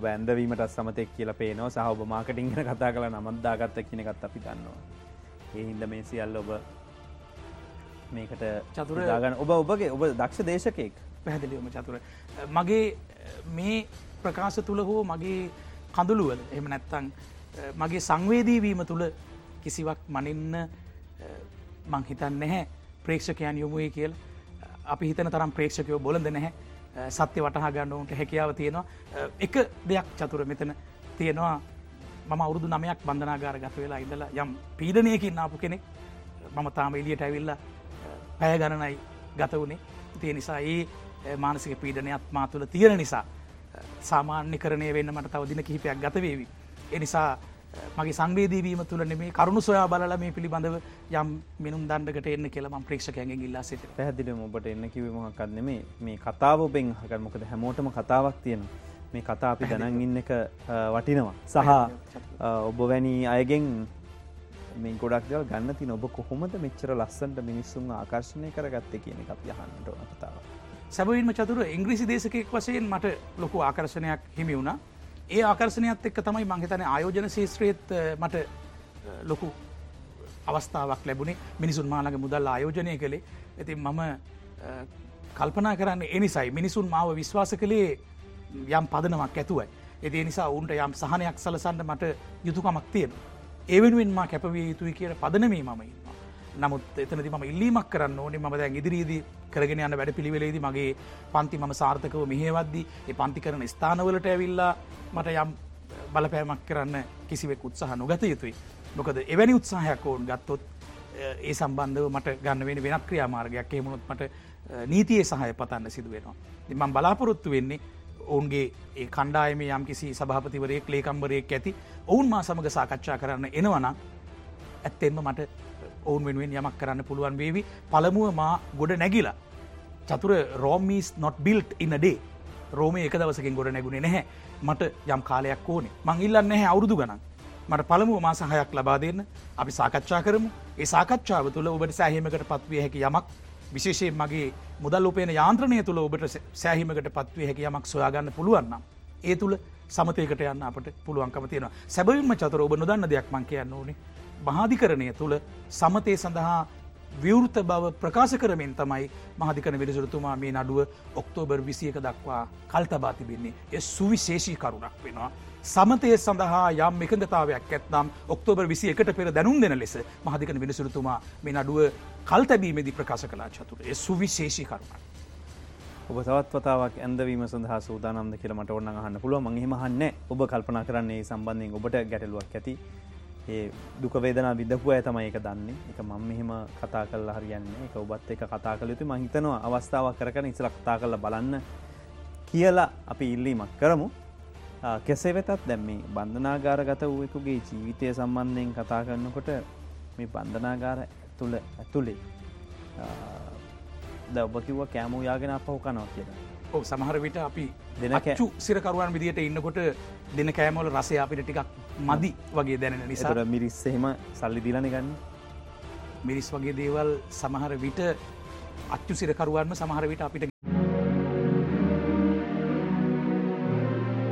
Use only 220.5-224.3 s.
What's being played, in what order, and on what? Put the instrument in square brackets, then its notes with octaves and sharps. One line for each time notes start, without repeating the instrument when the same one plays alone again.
[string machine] E2 C#3 F#3 A#3
D#2 D#3 G3 A#3 D4
D#3 F#3 B3
A#2 G3 C4